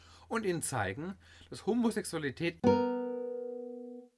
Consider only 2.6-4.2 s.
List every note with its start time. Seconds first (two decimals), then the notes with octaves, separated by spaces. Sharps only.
2.64 B3 A#4